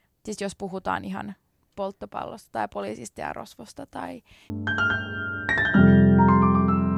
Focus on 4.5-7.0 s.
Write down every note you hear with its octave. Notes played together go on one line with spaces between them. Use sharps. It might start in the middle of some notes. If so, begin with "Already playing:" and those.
Already playing: G2 A3
G6
F6
G6
A#6
A6
G6
F2 C3 G3 F6
A#5
C6
D6
D6
E6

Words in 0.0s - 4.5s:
Siis jos puhutaan ihan polttopallosta tai poliisista ja rosvosta tai